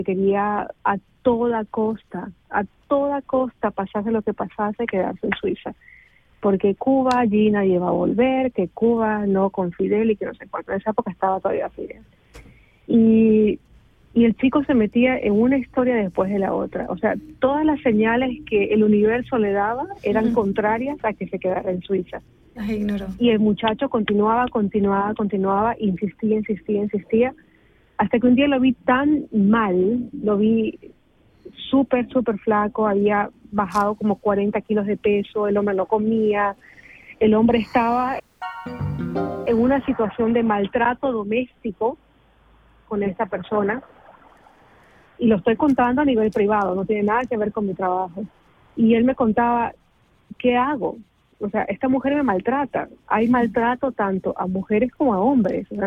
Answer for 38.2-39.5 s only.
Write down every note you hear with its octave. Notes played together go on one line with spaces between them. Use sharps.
F#5 A#5 C#6 F6 F#6
F2 B3 D7
D2 G2 D3
F3 B3
D4 G4 C5 D#5 F5